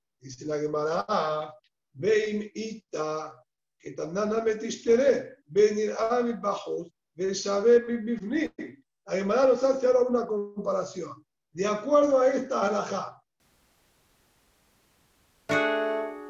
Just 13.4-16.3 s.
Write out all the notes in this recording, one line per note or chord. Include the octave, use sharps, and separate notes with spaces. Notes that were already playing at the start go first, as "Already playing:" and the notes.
A3 D4 F#4 G#4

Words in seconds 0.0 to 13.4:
Dice la Gemara, Beim Ita, que Tandana Metistere, Benir Amit Bajos, mi Bifnim. La Gemara nos hace ahora una comparación. De acuerdo a esta alajá,